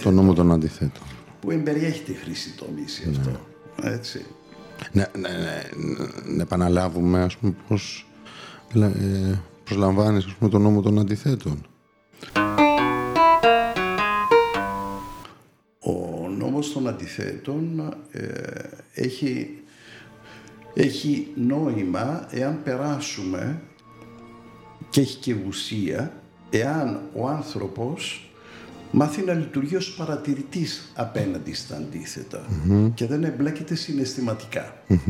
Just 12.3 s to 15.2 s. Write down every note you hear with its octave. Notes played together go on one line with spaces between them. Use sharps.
G#2
D4
B2
E4
A#3
F#3
G#3
A#4
G2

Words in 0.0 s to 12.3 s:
τον νόμο των αντιθέτων. που εμπεριέχει τη χρήση τομίση αυτό. Έτσι. Ναι, ναι, ναι, να επαναλάβουμε, ας πούμε, πώς ε, προσλαμβάνεις ας πούμε, τον νόμο των αντιθέτων.